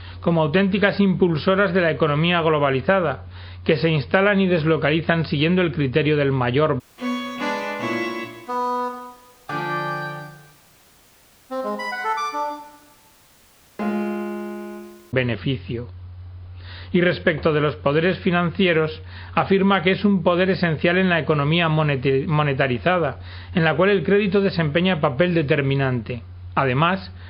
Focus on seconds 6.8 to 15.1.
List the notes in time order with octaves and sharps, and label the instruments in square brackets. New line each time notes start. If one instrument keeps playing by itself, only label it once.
[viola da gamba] B3 C#5
G#3 D4 B4
A#2 E4 C#5
[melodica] B3
[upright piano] D3 F3 [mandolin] D4 G#5 D6 [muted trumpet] G5
[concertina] C4
G#3
B5
F#5
A4
D6
D4
[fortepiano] G#3 F4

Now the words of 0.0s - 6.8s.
como auténticas impulsoras de la economía globalizada, que se instalan y deslocalizan siguiendo el criterio del mayor